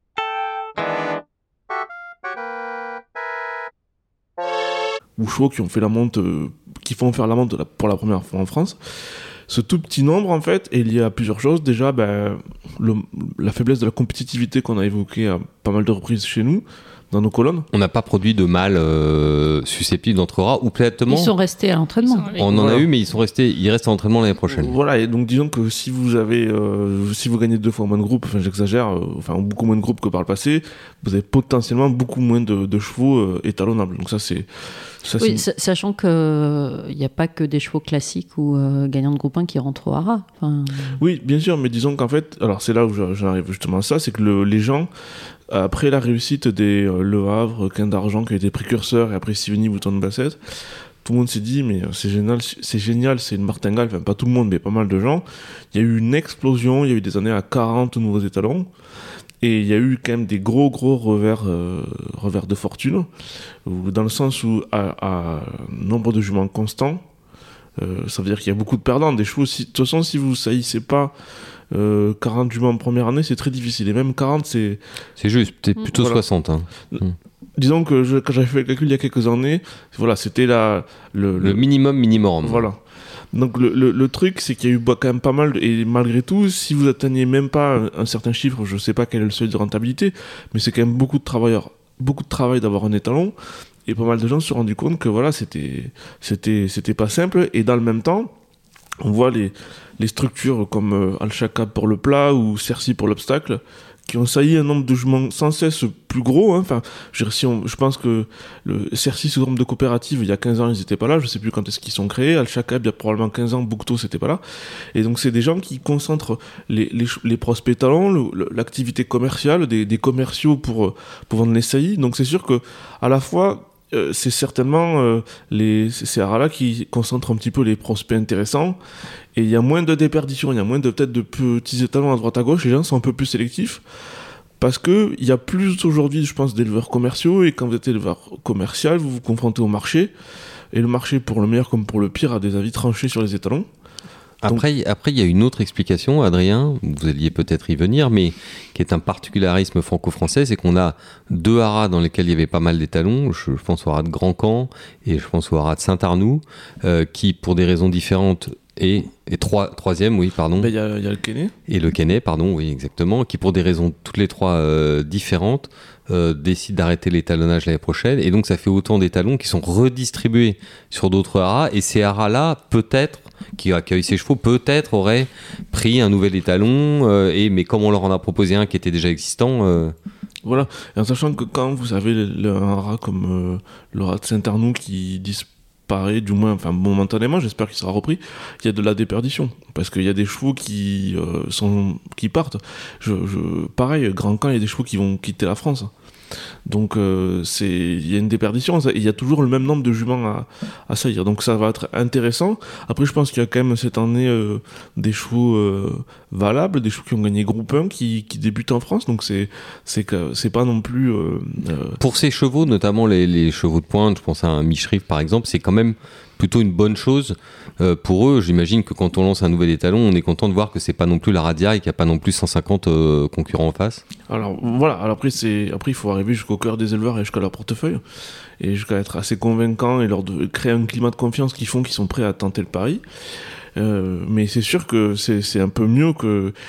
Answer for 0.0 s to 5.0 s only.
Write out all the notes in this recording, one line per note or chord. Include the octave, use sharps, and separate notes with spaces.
A4 G5
D#3 E3 G#3 B3 D4
F#4 G4 A4 E5 C#6
F5
F#4 G4 C#5 F#5 G5 C#6
A#3 B4 G5
A#4 B4 E5 G#5
F3 A4 C#5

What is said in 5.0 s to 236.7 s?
ou la monte, qui font faire la monte pour la première fois en France, ce tout petit nombre, en fait, est lié à plusieurs choses. Déjà, ben, la faiblesse de la compétitivité qu'on a évoquée à pas mal de reprises chez nous, dans nos colonnes. On n'a pas produit de mâles euh, susceptibles d'entre rats ou peut-être Ils sont restés à l'entraînement. On en a eu, mais ils sont restés, ils restent en entraînement l'année prochaine. Voilà, et donc disons que si vous avez, euh, si vous gagnez deux fois moins de groupes, enfin j'exagère, euh, enfin beaucoup moins de groupes que par le passé, vous avez potentiellement beaucoup moins de, de chevaux euh, étalonnables. Donc ça c'est, Oui, sachant qu'il n'y a pas que des chevaux classiques ou euh, gagnants de groupe 1 qui rentrent au haras. Enfin, oui, bien sûr, mais disons qu'en fait, alors c'est là où j'arrive justement à ça, c'est que le- les gens, après la réussite des euh, Le Havre, Quin d'Argent qui a été précurseur, et après Sivigny, Bouton de Bassette, tout le monde s'est dit mais euh, c'est génial, c'est génial, c'est une martingale, enfin pas tout le monde, mais pas mal de gens. Il y a eu une explosion, il y a eu des années à 40 nouveaux étalons. Et il y a eu quand même des gros gros revers, euh, revers de fortune, dans le sens où à, à nombre de juments constant, euh, ça veut dire qu'il y a beaucoup de perdants. Des chevaux, si- de toute façon, si vous saillissez pas euh, 40 juments en première année, c'est très difficile. Et même 40, c'est. C'est juste, peut-être Mm. plutôt Voilà. 60. hein. Disons que je- quand j'avais fait le calcul il y a quelques années, voilà, c'était la, le, Le minimum minimum. Voilà. Donc le, le, le truc, c'est qu'il y a eu bah, quand même pas mal, et malgré tout, si vous atteignez même pas un, un certain chiffre, je sais pas quel est le seuil de rentabilité, mais c'est quand même beaucoup de travailleurs, beaucoup de travail d'avoir un étalon, et pas mal de gens se sont rendus compte que voilà, c'était, c'était, c'était pas simple, et dans le même temps, on voit les, les structures comme euh, Al-Shaka pour le plat ou Cercy pour l'obstacle, qui ont sailli un nombre de juments sans cesse plus gros. hein. Enfin, je, si on- je pense que le Cercy sous forme de coopérative, il y a 15 ans, ils n'étaient pas là. Je sais plus quand est-ce qu'ils sont créés. Al-Shaka, il y a probablement 15 ans, Bouctou, c'était pas là. Et donc, c'est des gens qui concentrent les, les, les prospects talents, le- le- l'activité commerciale, des, des commerciaux pour, pour vendre les saillies. Donc, c'est sûr que, à la fois, euh, c'est certainement euh, les, ces qui concentrent un petit peu les prospects intéressants. Et il y a moins de déperdition, il y a moins de peut-être de petits étalons à droite à gauche. Les gens sont un peu plus sélectifs. Parce que il y a plus aujourd'hui, je pense, d'éleveurs commerciaux. Et quand vous êtes éleveur commercial, vous vous confrontez au marché. Et le marché, pour le meilleur comme pour le pire, a des avis tranchés sur les étalons. Après, après, il y a une autre explication, Adrien, vous alliez peut-être y venir, mais qui est un particularisme franco-français, c'est qu'on a deux haras dans lesquels il y avait pas mal d'étalons. Je, je pense au haras de Grand Camp et je pense au haras de Saint-Arnoux, euh, qui, pour des raisons différentes, et, et trois, troisième, oui, pardon, Ben, Il y, a, il y a le Kenney. et le Canet, pardon, oui, exactement, qui pour des raisons toutes les trois euh, différentes euh, décide d'arrêter l'étalonnage l'année prochaine, et donc ça fait autant d'étalons qui sont redistribués sur d'autres haras, et ces haras-là, peut-être, qui accueillent ces chevaux, peut-être auraient pris un nouvel étalon, euh, et mais comme on leur en a proposé un qui était déjà existant, euh, Voilà. Et en sachant que quand vous avez le, un rat comme le rat de Saint-Arnoux qui disparaît, du moins, enfin momentanément, j'espère qu'il sera repris, il y a de la déperdition. Parce qu'il y a des chevaux qui, euh, sont, qui partent. Pareil, Grand Camp, il y a des chevaux qui vont quitter la France. Donc euh, c'est il y a une déperdition, il y a toujours le même nombre de juments à, à saillir. Donc ça va être intéressant. Après je pense qu'il y a quand même cette année euh, des chevaux euh, valables, des chevaux qui ont gagné groupe 1 qui, qui débutent en France. Donc c'est c'est c'est pas non plus pour ces chevaux, notamment les, les chevaux de pointe, je pense à un Michriff par exemple, c'est quand même plutôt une bonne chose euh, pour eux. J'imagine que quand on lance un nouvel étalon, on est content de voir que c'est pas non plus la Radia et qu'il n'y a pas non plus 150 euh, concurrents en face. Alors voilà, alors après c'est après il faut arriver jusqu'au cœur des éleveurs et jusqu'à leur portefeuille et jusqu'à être assez convaincant et leur de créer un climat de confiance qui font qu'ils sont prêts à tenter le pari. Euh, mais c'est sûr que c'est un peu mieux que,